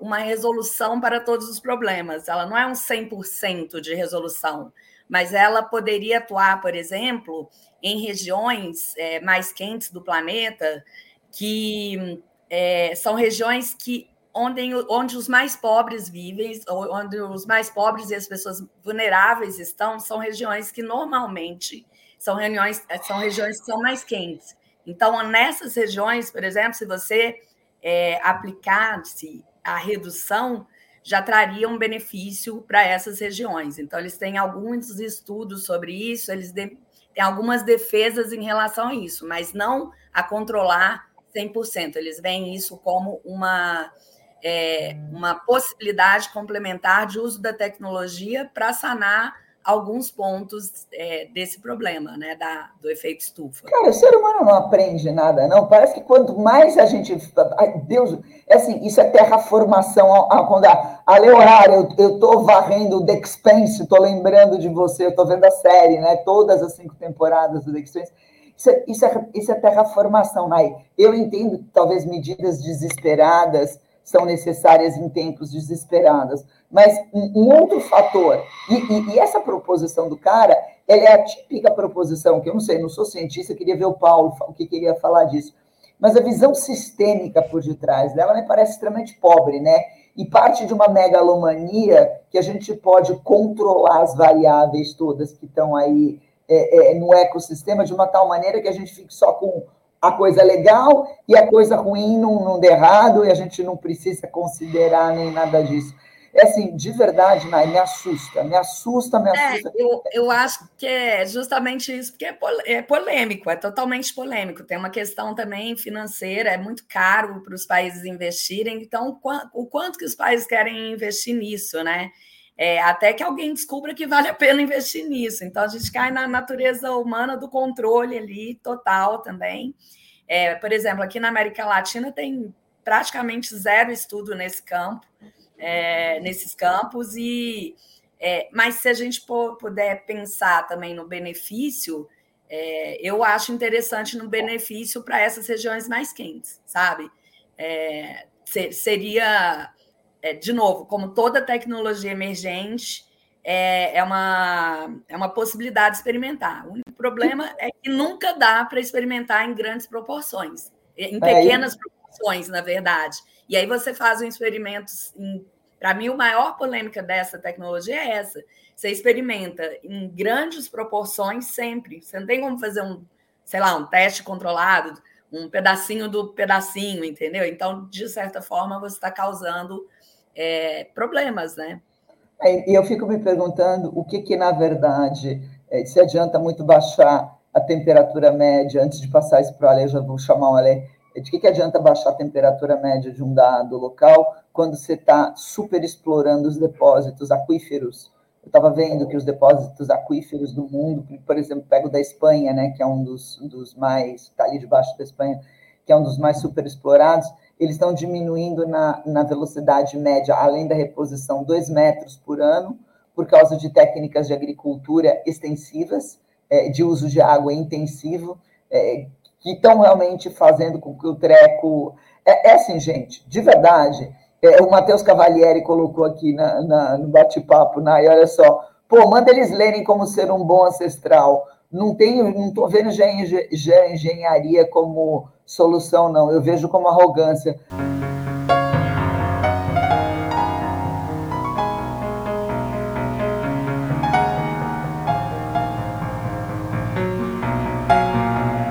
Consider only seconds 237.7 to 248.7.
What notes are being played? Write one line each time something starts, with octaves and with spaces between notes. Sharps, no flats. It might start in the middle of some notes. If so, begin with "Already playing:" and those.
Already playing: F#2
C#3
C#3
C#3
C#3 C#5 F5
G#1
F#2
F#2
F#2 D#5 F#5
G#1
F5
F#5
D#3 F5 G#5
D#3
A#5
F#2 G#5 B5
F#2
G#1
D#3
B1 B5
C#6
G#3 G#5 B5
B1
G#3
G#3
B1
G#3
B1
G#3
C#3
C#3
D#2
G#5
G#3 F#5 A#5
D#2
D#2
D#2
A#1 F5 G#5
D#3
A#1 F5 G#5
G#2
A#1
G#2
G#2
A#1
F#3
A#2
B1
B1
F#3 F5 G#5
A#2
B1